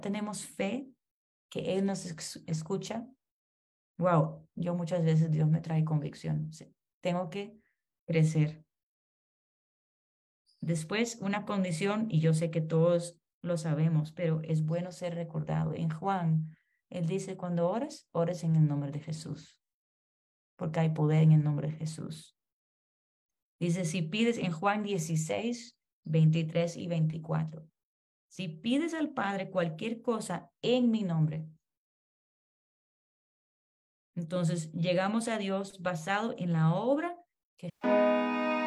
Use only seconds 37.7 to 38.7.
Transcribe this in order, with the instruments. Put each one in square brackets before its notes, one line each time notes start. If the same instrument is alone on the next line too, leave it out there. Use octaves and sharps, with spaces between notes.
[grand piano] G#3 B3 [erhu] D#4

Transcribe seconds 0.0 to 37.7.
tenemos fe que Él nos escucha? Wow, yo muchas veces Dios me trae convicción. Tengo que crecer. Después, una condición, y yo sé que todos lo sabemos, pero es bueno ser recordado. En Juan, él dice, cuando ores, ores en el nombre de Jesús, porque hay poder en el nombre de Jesús. Dice, si pides en Juan 16, 23 y 24, si pides al Padre cualquier cosa en mi nombre, entonces llegamos a Dios basado en la obra que